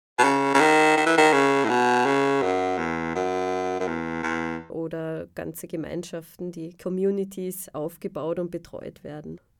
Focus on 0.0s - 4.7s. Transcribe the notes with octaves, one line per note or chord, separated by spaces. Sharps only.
B2
C#3
C#3
D#3
D#3
E3
D#3
C#3
A2
B2
C#3
F#2
E2
F#2
F#2
E2
E2